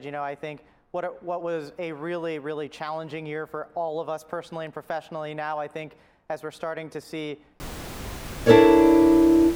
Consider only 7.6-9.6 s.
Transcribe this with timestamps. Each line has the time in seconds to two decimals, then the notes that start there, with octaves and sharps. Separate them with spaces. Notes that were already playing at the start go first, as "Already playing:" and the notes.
8.46 D4 E4 A4 A#4 C#5 D5